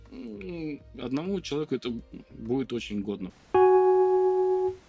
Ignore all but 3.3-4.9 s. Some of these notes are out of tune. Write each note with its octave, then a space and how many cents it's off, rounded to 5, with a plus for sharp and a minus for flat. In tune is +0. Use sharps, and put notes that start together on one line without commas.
F#4 +10 G#5 +0